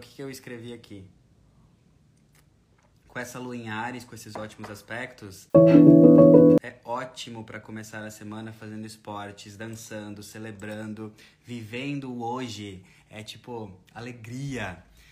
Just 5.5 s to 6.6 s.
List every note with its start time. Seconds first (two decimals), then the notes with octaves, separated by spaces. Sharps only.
5.54 E3 C#5
5.71 B3 D4
5.87 E3
6.03 B3 D4
6.18 E3 C#5
6.34 B3 D4 B4